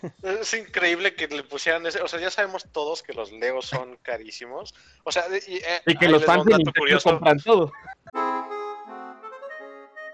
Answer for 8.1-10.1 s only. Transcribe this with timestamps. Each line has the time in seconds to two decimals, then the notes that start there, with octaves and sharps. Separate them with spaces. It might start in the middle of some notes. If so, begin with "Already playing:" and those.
8.14 C4 E4 G#4 A4
8.33 G#4
8.50 G#4
8.86 A3 C4 F#4
9.22 A4
9.31 C5
9.42 C#5
9.49 D#5
9.60 C#4 G#4
9.96 D#5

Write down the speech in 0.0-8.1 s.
Es increíble que le pusieran ese. O sea, ya sabemos todos que los Legos son carísimos. O sea, y, eh, Y que los fans de dato Nintendo curioso. compran todo.